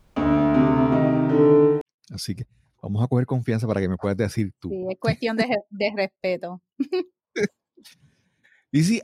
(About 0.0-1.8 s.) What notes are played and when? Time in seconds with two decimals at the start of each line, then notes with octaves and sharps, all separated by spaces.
0.16 D2
0.54 C3
0.92 D#3
1.29 D3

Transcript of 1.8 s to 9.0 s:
Así que vamos a coger confianza para que me puedas decir tú. Sí, es cuestión de, de respeto. Lizzy,